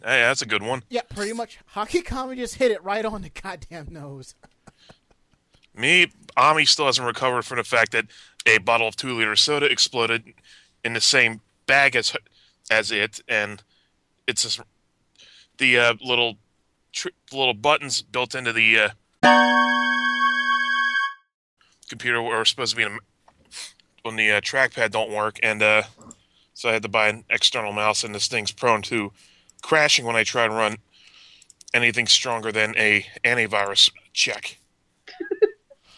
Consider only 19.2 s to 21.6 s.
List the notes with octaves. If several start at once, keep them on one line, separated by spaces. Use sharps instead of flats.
B3 D5 A#5 C#6 G6 G#6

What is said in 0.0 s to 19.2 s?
Hey, that's a good one. Yeah, pretty much. Hockey Kami just hit it right on the goddamn nose. Me, Ami still hasn't recovered from the fact that a bottle of two liter soda exploded in the same bag as as it, and it's just the uh, little tr- little buttons built into the uh,